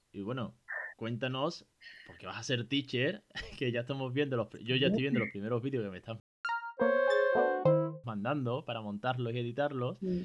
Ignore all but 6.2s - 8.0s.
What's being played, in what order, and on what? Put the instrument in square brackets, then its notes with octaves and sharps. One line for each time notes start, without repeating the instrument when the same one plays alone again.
[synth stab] A#5 F6
[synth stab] A#3 B3 [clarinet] C5 [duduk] C#5
[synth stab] G#4 A6
[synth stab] A3 B3 D4 [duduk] F#4
[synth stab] D#3 C5 [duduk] E4